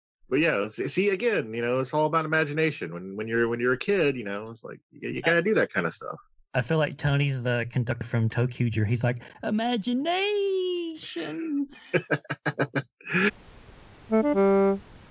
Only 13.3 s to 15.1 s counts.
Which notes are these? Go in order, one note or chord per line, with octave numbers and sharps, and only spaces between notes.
A3
D4
G3